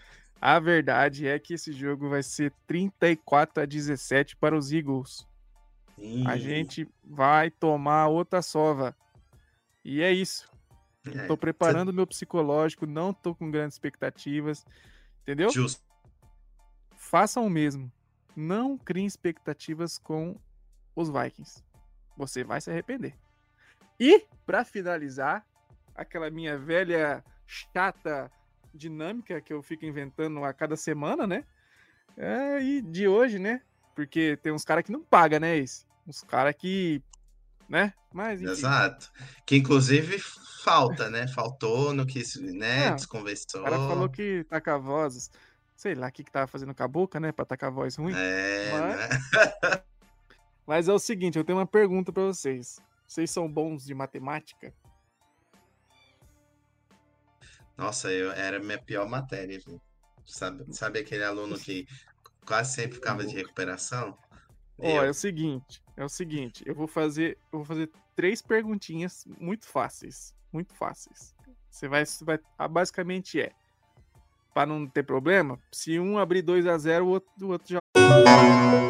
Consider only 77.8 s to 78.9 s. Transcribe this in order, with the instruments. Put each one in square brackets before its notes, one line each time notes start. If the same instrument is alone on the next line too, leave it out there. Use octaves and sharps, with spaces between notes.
[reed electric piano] A2 C#4 A#4 [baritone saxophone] F#4
[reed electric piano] C3 D5
[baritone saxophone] B2 [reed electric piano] B4 C#5 E5
[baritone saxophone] B2 [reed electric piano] E5 C6
[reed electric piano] B4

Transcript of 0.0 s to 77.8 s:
A verdade é que esse jogo vai ser 34 a 17 para os Eagles. Sim. A gente vai tomar outra sova. E é isso. É, tô preparando meu psicológico, não tô com grandes expectativas. Entendeu? Justo. Façam o mesmo. Não criem expectativas com os Vikings. Você vai se arrepender. E, para finalizar, aquela minha velha chata dinâmica que eu fico inventando a cada semana, né? É, e de hoje, né? Porque tem uns caras que não pagam, né? Esse? Uns caras que né? Mas enfim. Exato. Que inclusive falta, né? Faltou no que né? É, desconversou. O cara falou que taca vozes. Sei lá o que, que tava fazendo com a boca, né? Pra tacar voz ruim. É, mas... Né? mas é o seguinte, eu tenho uma pergunta para vocês. Vocês são bons de matemática? Nossa, eu era minha pior matéria, viu? Sabe, sabe aquele aluno que quase sempre ficava de recuperação? Ó, eu... é o seguinte, é o seguinte, eu vou fazer, eu vou fazer três perguntinhas muito fáceis, muito fáceis. Você vai, vai basicamente é, para não ter problema, se um abrir 2 a 0, o outro, o outro já